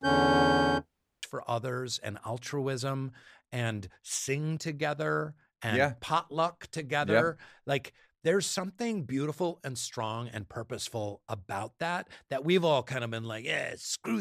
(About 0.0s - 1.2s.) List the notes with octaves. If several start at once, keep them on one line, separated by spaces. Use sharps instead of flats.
E2 D3 C#4 G6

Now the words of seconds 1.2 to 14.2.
for others and altruism and sing together and Yeah. potluck together. Like there's something beautiful and strong and purposeful about that that we've all kind of been like, yeah, screw